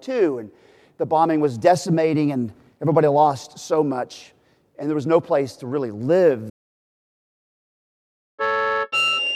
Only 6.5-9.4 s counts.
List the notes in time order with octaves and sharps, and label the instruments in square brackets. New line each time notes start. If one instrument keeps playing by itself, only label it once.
[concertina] A4 C#5
[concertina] E6 [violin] F7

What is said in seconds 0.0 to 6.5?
II, and the bombing was decimating, and everybody lost so much, and there was no place to really live.